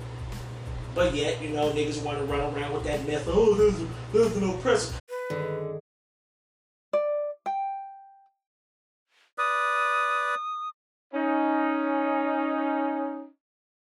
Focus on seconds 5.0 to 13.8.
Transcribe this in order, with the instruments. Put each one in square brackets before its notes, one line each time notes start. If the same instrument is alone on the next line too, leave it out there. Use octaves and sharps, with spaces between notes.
[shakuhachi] B4
[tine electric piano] G1 D#3 [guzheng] F#2 G#3 G#4 [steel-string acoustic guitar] D3
[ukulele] D5
G5
[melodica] B4 D5 [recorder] D#6
[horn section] C#4 D#4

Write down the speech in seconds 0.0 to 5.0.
But yet, you know, niggas want to run around with that myth. Oh, there's, there's an oppressor.